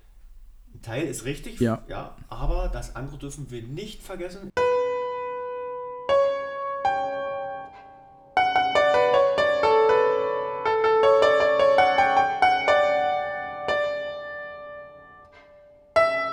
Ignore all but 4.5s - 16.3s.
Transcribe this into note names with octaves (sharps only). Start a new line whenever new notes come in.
B4
C#5
G5
F#5
F#5
D5
B4
C#5
D5
A4
B4
A4
A4
C#5
D5
D5
C#5
F#5
G5
G5
F#5
D5
D5
E5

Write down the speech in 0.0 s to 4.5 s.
Ein Teil ist richtig, ja. ja, aber das andere dürfen wir nicht vergessen.